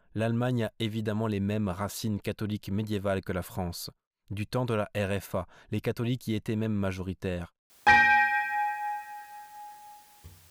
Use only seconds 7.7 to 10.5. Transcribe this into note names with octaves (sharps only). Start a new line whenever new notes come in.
G#5 G6 A#6 D7